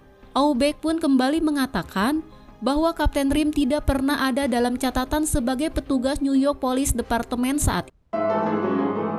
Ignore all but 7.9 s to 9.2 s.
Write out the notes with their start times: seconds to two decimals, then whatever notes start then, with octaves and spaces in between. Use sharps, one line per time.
8.13 G#2 E5
8.29 E3 A3 A4
8.46 G#2 G#4
8.62 F#3 C#4
8.78 G#2 G#4
8.95 E3 A3